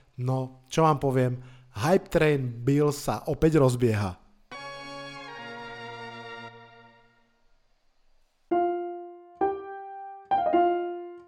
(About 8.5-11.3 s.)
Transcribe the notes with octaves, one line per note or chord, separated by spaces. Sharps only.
F4 F5
G4 G5
G5
F5
D#5
F4 F5